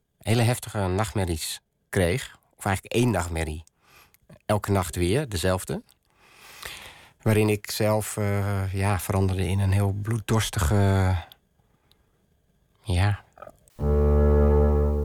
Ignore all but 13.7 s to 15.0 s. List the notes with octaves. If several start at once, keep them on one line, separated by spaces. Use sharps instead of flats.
D2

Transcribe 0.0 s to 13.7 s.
hele heftige nachtmerries kreeg. Of eigenlijk één nachtmerrie. Elke nacht weer, dezelfde. Waarin ik zelf uh, ja, veranderde in een heel bloeddorstige. Ja.